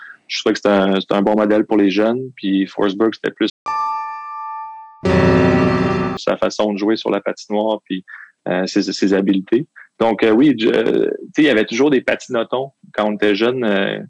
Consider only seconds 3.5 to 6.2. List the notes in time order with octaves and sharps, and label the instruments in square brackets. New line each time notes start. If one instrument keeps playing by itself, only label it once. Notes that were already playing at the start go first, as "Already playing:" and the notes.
[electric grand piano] A5 D6
[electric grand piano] G#1 F#3 [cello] F2 B2 [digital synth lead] G4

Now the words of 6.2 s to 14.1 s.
sa façon de jouer sur la patinoire puis euh, ses habiletés. Donc euh, oui, sais, il y avait toujours des patinotons quand on était jeune, euh,